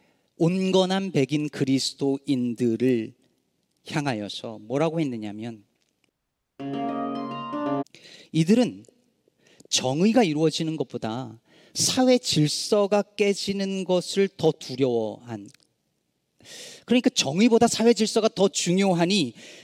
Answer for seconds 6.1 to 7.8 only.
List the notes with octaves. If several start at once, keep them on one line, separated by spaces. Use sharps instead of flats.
C#3
A#3
D#5
C6
A#5
D4
C#3